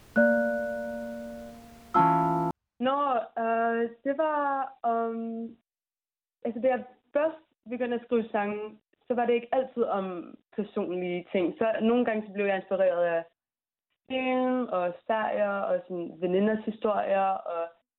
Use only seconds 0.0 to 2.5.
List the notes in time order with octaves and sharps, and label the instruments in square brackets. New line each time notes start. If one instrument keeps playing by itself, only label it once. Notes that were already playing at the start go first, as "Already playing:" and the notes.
[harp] A#3 [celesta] D5 F#6
[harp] E3 C#4 F4 [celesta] A5 E6